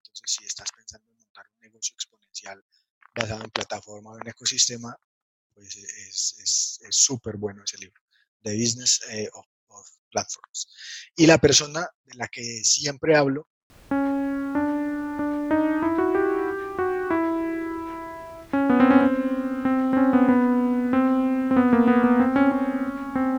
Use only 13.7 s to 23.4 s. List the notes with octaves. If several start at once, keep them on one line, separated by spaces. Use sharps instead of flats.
C#4
D4
D4
D#4
E4
F#4
G4
F#4
E4
C#4
B3
C4
C#4
C4
C4
C4
C#4
B3
B3
C4
C4
B3
A#3
B3
B3
C4
C#4
C#4
C4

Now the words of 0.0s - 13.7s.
Entonces, si estás pensando en montar un negocio exponencial basado en plataforma o en ecosistema, pues es súper es, bueno ese libro, The Business eh, of, Platforms. Y la persona de la que siempre hablo,